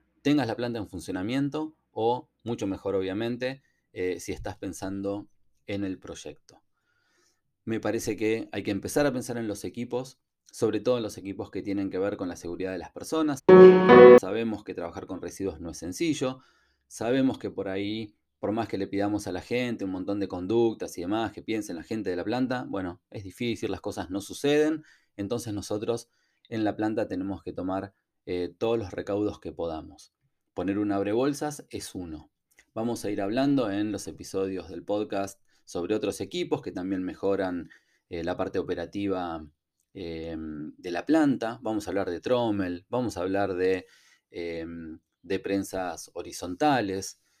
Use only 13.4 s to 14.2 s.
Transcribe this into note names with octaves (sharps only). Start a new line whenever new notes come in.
F#3
B3 F#4